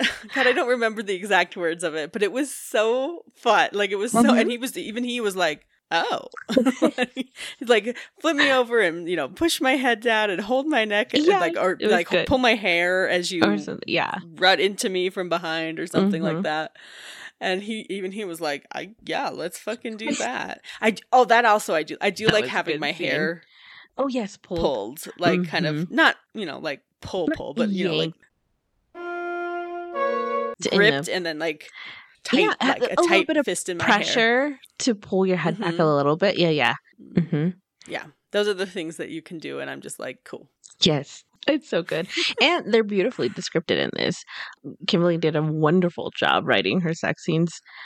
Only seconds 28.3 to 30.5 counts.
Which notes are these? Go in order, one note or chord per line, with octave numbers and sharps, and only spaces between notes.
F4
A#3 B4 C#5